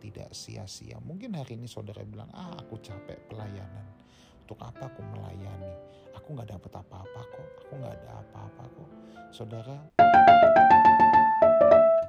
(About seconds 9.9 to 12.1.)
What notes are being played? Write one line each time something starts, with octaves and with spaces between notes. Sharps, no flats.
F5
G5
F5
E5
G5
A5
A5
A5
A5
E5
D5
E5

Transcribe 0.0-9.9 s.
tidak sia-sia. Mungkin hari ini saudara bilang ah aku capek pelayanan untuk apa aku melayani? Aku nggak dapat apa-apa kok. Aku nggak ada apa-apa kok. Saudara,